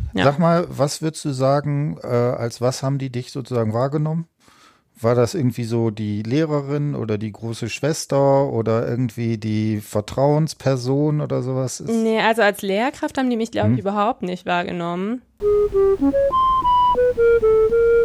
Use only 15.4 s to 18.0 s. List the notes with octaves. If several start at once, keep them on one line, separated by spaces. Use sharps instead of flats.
G#4
G4
C#4
C#5
C6
B5
B4
A#4
A4
A#4